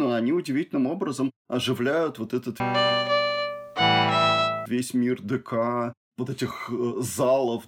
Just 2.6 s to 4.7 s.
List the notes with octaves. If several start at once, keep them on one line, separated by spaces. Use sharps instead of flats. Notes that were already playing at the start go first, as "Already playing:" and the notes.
Already playing: B2 G3
D5
D5
A2 E3 G3 F#5
E5